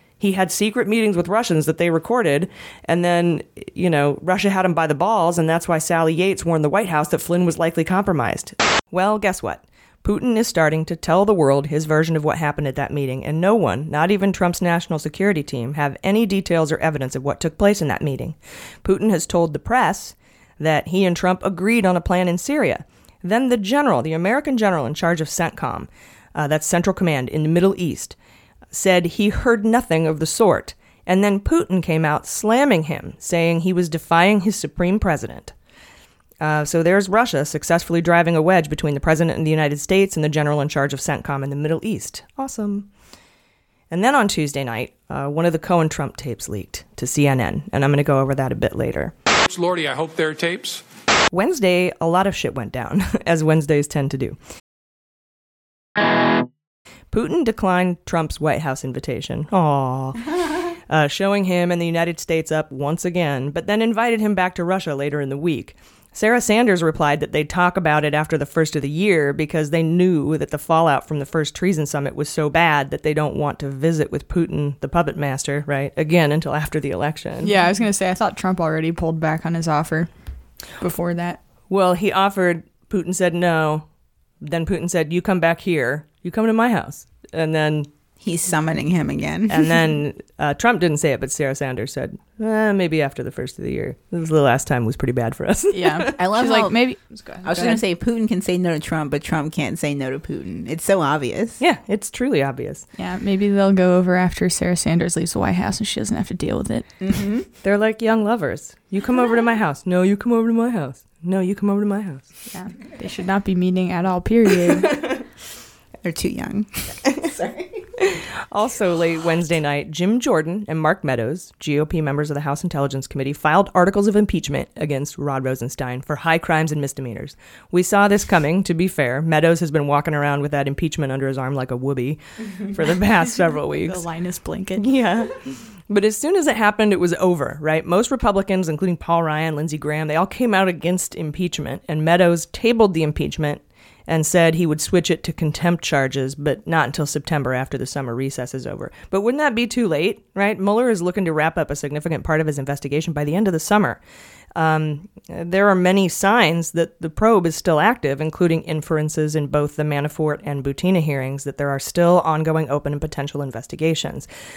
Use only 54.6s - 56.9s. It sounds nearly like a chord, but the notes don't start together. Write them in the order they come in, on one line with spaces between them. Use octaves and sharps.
G#3 E3 B2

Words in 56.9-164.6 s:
Putin declined Trump's White House invitation. Aww. uh, showing him and the United States up once again, but then invited him back to Russia later in the week. Sarah Sanders replied that they'd talk about it after the first of the year because they knew that the fallout from the first treason summit was so bad that they don't want to visit with Putin, the puppet master, right, again until after the election. Yeah, I was gonna say I thought Trump already pulled back on his offer before that. Well, he offered, Putin said no. Then Putin said, You come back here, you come to my house. And then He's summoning him again. and then uh, Trump didn't say it, but Sarah Sanders said, eh, maybe after the first of the year. This was the last time was pretty bad for us. Yeah, I love She's how like maybe. I was Go gonna ahead. say Putin can say no to Trump, but Trump can't say no to Putin. It's so obvious. Yeah, it's truly obvious. Yeah, maybe they'll go over after Sarah Sanders leaves the White House and she doesn't have to deal with it. Mm-hmm. They're like young lovers. You come over to my house. No, you come over to my house. No, you come over to my house. Yeah, they should not be meeting at all. Period. They're too young. Sorry. Also, late Wednesday night, Jim Jordan and Mark Meadows, GOP members of the House Intelligence Committee, filed articles of impeachment against Rod Rosenstein for high crimes and misdemeanors. We saw this coming, to be fair. Meadows has been walking around with that impeachment under his arm like a whoopee for the past several weeks. the Linus blanket. Yeah. But as soon as it happened, it was over, right? Most Republicans, including Paul Ryan, Lindsey Graham, they all came out against impeachment, and Meadows tabled the impeachment and said he would switch it to contempt charges, but not until September after the summer recess is over. But wouldn't that be too late, right? Mueller is looking to wrap up a significant part of his investigation by the end of the summer. Um, there are many signs that the probe is still active, including inferences in both the Manafort and Butina hearings that there are still ongoing open and potential investigations.